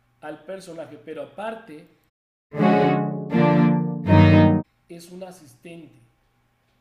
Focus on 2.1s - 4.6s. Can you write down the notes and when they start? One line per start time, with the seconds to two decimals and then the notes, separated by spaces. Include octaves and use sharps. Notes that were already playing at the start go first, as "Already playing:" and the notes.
2.56 D3 F3 G#3 C#4 F#4
3.32 D3 F3 A#3 D4
4.08 G2 D#3 F#3 A#3 D#4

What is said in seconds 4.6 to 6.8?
es un asistente.